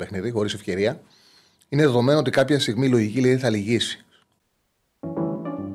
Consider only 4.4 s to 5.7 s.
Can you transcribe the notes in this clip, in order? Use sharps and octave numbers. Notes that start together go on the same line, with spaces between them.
F#2 E3 C#4
D3 E3 F3 G3 A3 C#4
C#4 D4 F4 D5
G2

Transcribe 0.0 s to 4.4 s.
παιχνίδι, χωρίς ευκαιρία, είναι δεδομένο ότι κάποια στιγμή η λογική λέει θα λυγίσει.